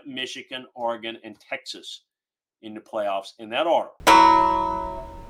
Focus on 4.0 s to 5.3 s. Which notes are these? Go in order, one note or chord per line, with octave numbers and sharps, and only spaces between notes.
F#3 E4